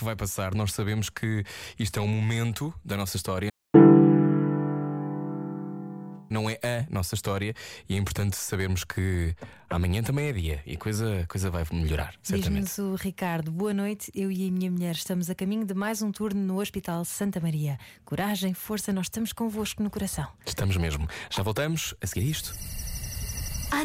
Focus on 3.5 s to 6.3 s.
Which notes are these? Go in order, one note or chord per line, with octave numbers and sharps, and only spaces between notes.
D3 E3 G3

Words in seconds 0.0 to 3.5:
vai passar. Nós sabemos que isto é um momento da nossa história,